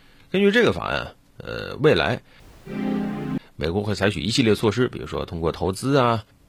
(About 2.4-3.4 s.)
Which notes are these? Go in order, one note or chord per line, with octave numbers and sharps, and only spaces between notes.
D3 F3 G#3 C4 G4